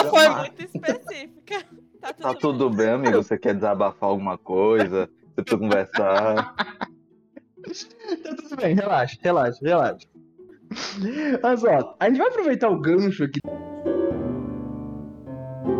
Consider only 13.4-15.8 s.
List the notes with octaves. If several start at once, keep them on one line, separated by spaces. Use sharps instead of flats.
D4 D5
E4 F4 G4 A#4 B4 C#5
D2 B2 D3 B3 D4
C3
G#3 B3 C4 E4 F#4 G4